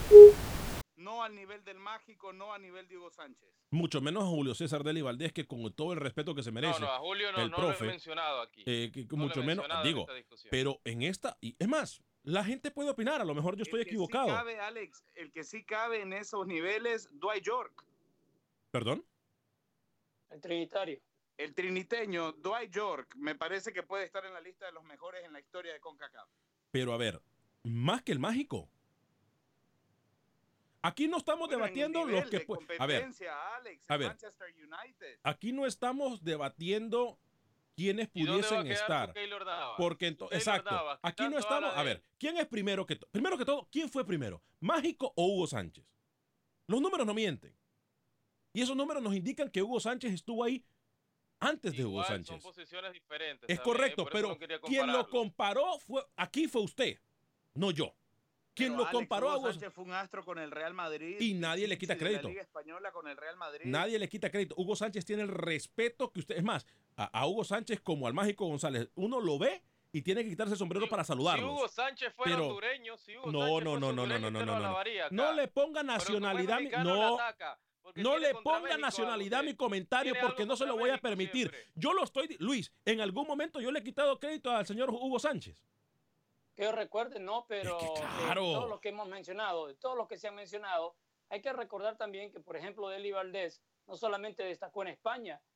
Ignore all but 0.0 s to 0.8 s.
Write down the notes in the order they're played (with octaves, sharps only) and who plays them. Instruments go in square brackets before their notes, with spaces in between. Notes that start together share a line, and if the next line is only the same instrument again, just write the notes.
[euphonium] G#4